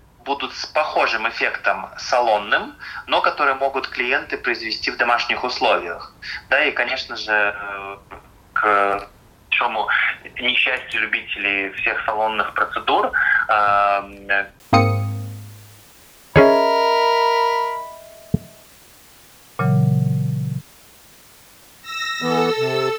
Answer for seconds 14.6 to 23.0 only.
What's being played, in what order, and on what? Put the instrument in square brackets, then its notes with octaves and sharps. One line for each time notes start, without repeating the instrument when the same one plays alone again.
[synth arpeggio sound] G#2 A#3 C4 D#6 C#7
[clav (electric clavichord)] C#4 G#4 C#5 [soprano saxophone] A#4 [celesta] D#5 E5 [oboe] B5
[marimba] A#2 C#3 E3 F#3
[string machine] E6 A#6
[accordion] E3 B3 [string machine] A4 E6
[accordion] C3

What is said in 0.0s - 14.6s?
будут с похожим эффектом салонным, но которые могут клиенты произвести в домашних условиях. Да, и, конечно же, к большому несчастью любителей всех салонных процедур, э,